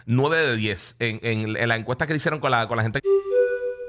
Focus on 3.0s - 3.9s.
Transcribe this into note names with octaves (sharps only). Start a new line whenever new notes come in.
G4
B4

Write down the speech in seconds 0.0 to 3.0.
9 de 10 en, en- en la encuesta que hicieron con la, con la gente